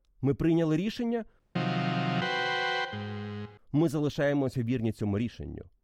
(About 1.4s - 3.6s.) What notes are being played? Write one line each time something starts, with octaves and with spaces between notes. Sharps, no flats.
C3 D#3 F3 F#3
F#4 B4 C5 G5
G#2